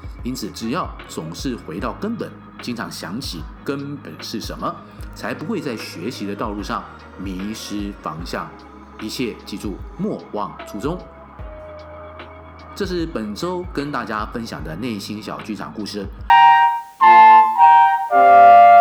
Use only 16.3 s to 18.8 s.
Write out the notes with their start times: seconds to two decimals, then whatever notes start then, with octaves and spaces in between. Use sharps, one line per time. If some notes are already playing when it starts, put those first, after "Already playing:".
Already playing: G5 A#5
17.01 A#3 F4 A5 C6
17.56 G5 A#5
18.11 C4 G4 D5 F5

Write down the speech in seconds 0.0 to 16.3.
因此，只要总是回到根本，经常想起根本是什么，才不会在学习的道路上迷失方向。一切记住，莫忘初衷。这是本周跟大家分享的内心小剧场故事。